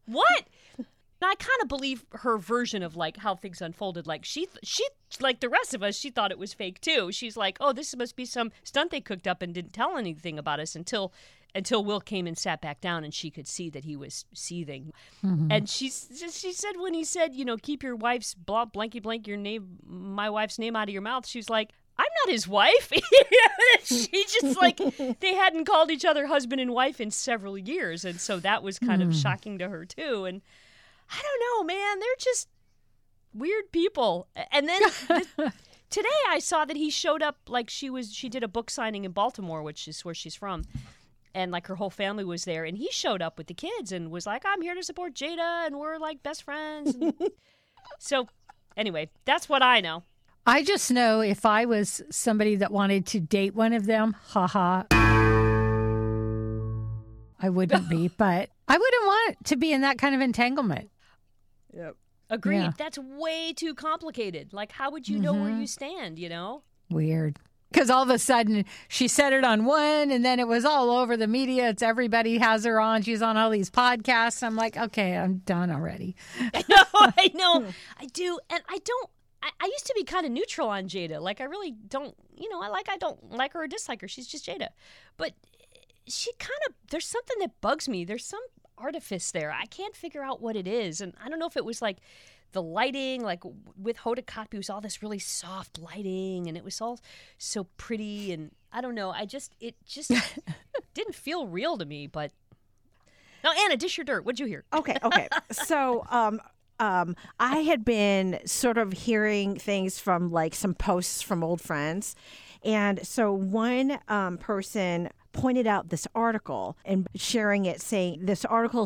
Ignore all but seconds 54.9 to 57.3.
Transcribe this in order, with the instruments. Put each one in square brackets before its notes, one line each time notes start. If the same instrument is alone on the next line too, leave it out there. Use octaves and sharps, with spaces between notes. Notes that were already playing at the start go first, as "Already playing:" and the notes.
[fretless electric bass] A1 [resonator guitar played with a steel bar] A2